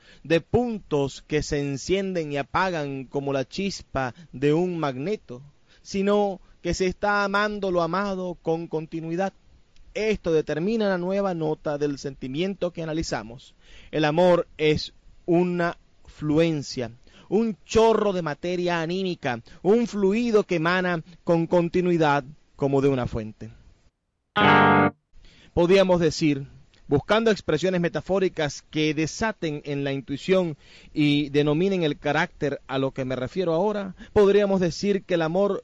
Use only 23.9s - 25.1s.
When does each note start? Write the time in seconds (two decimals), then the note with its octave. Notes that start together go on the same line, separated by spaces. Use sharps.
24.37 G#3
24.41 G2
24.44 D3
24.48 A#3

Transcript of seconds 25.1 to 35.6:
Podríamos decir, buscando expresiones metafóricas que desaten en la intuición y denominen el carácter a lo que me refiero ahora, podríamos decir que el amor